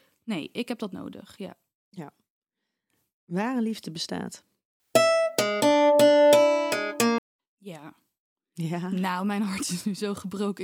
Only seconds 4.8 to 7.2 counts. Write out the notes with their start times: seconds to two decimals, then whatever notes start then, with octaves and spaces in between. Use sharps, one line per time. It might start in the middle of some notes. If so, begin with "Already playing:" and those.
4.95 E5
5.38 G#3
5.62 D4
5.99 D4
6.33 E4
6.72 G#3
7.00 A#3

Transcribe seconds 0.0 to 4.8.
nee, ik heb dat nodig. Ja. Ja. Ware liefde bestaat.